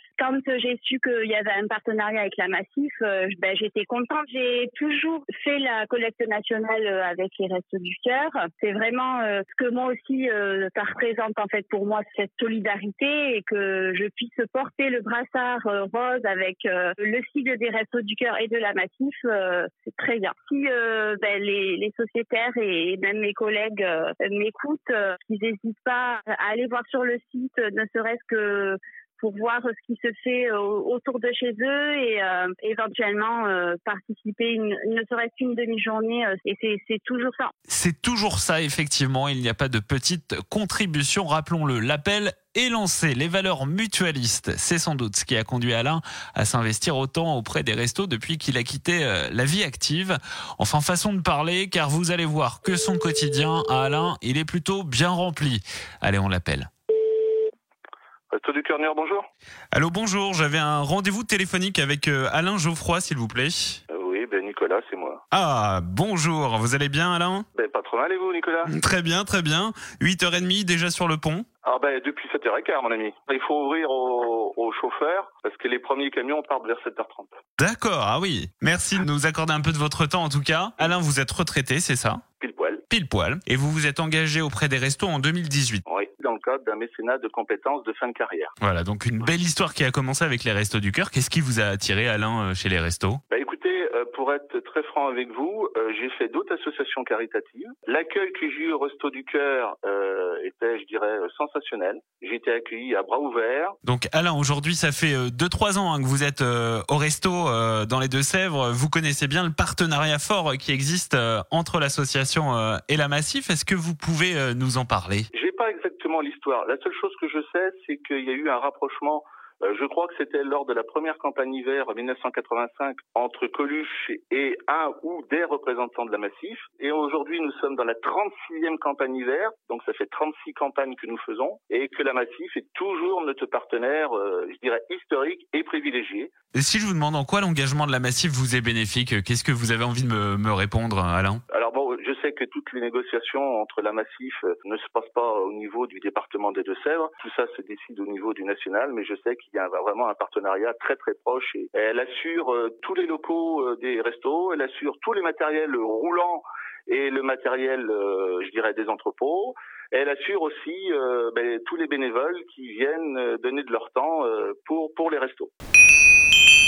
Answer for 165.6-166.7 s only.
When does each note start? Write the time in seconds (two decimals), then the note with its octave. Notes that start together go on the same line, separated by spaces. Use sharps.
165.74 D#7
165.89 E7
166.32 G7
166.47 E7